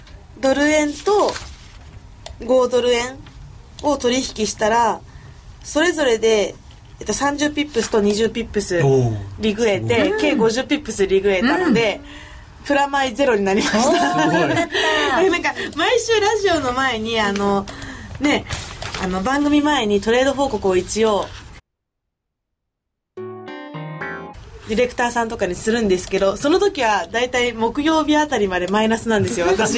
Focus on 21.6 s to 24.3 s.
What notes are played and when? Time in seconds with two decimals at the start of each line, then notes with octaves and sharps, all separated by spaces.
23.17 A2 F#4
23.48 C4 D4
23.74 D#3 F3 C4 D#4 A#5
24.01 E2 A3 C#4 G4 G#5